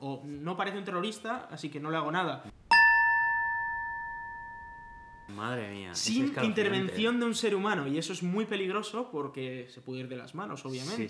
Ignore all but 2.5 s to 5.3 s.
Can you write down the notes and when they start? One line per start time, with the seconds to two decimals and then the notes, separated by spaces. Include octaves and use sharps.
2.71 A#5 A6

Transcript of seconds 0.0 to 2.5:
O no parece un terrorista, así que no le hago nada.